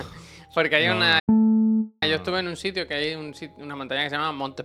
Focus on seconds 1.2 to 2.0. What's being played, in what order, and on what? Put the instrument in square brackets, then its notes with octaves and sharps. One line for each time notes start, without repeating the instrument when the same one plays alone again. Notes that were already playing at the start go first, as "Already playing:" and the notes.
[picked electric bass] A3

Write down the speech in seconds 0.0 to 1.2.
Porque hay No, una.